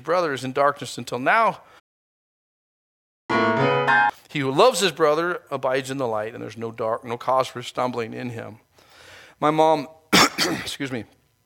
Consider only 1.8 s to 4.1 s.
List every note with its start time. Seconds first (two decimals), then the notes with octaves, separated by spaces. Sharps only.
3.30 A2 A#3 F4
3.57 C#3 B3
3.87 G#5 A#5 C6 F6 G6 A6